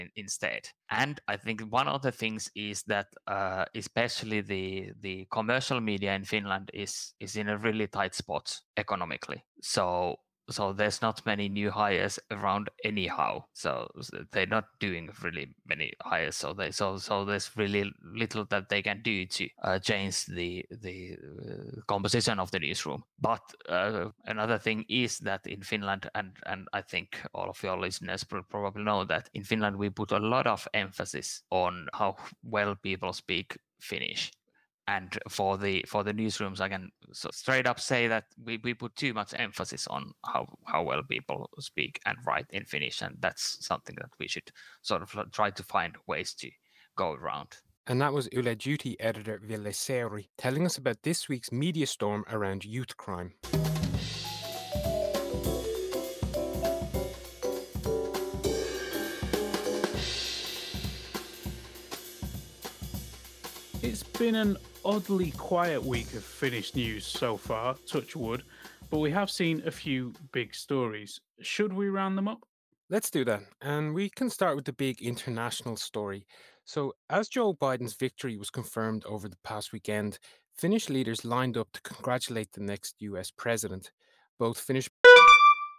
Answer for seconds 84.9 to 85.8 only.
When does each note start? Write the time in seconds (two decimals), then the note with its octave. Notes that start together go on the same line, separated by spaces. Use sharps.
85.04 B4
85.16 D6
85.28 D6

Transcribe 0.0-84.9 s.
in, instead. And i think one of the things is that uh, especially the the commercial media in finland is is in a really tight spot economically. So so there's not many new hires around anyhow. So they're not doing really many hires. So they so so there's really little that they can do to uh, change the the uh, composition of the newsroom. But uh, another thing is that in finland and and i think all of your listeners will probably know that in finland we put a lot of emphasis on how well people speak finnish and for the for the newsrooms i can so straight up say that we, we put too much emphasis on how how well people speak and write in finnish and that's something that we should sort of try to find ways to go around and that was Yle duty editor Ville Seuri telling us about this week's media storm around youth crime. It's been an oddly quiet week of Finnish news so far, touch wood, but we have seen a few big stories. Should we round them up? Let's do that. And we can start with the big international story. So, as Joe Biden's victory was confirmed over the past weekend, Finnish leaders lined up to congratulate the next US president. Both Finnish